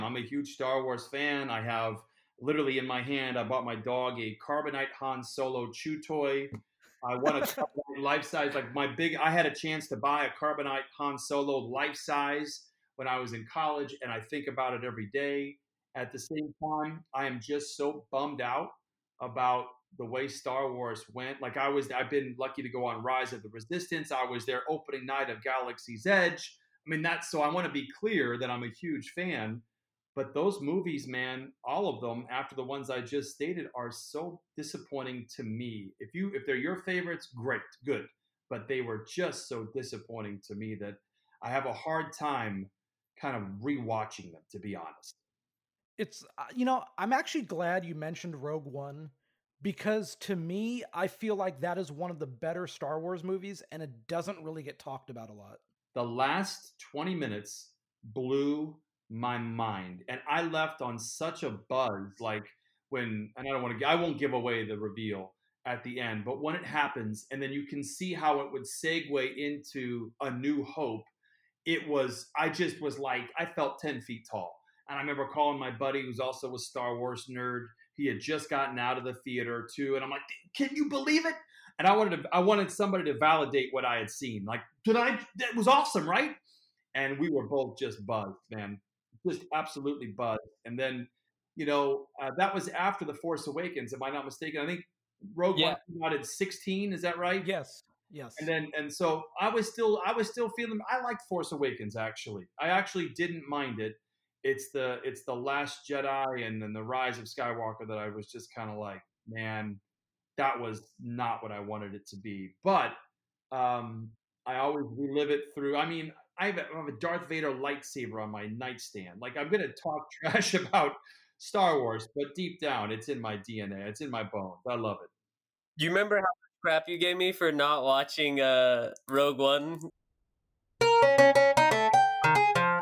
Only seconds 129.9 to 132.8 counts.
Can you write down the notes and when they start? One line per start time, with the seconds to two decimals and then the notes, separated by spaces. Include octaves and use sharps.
130.81 A#4
131.02 C#4
131.18 C#4
131.35 C#4
131.57 D#4
131.71 A3
131.93 G5
132.24 D#3
132.35 G#4
132.55 F3